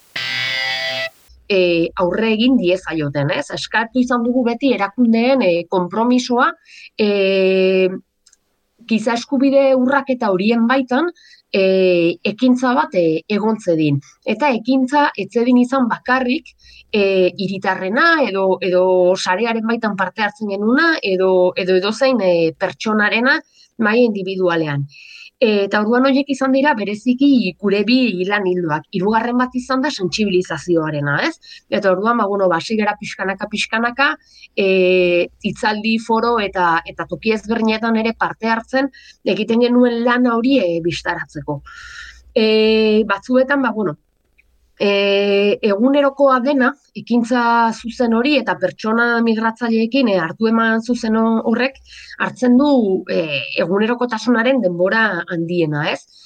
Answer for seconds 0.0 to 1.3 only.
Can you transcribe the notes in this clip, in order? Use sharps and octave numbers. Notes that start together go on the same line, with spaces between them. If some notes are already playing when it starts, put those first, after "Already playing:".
E5 G5